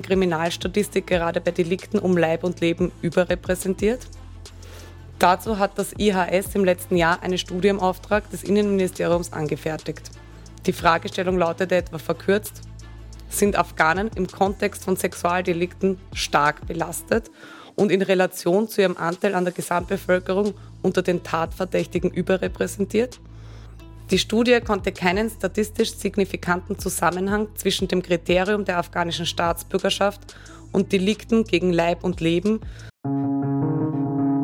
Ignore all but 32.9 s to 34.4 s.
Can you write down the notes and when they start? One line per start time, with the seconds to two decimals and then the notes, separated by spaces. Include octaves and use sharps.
33.04 C#3
33.24 C#3
33.42 C#3
33.61 D#3
33.80 D#3
33.93 C#3
34.05 C#3
34.18 C#3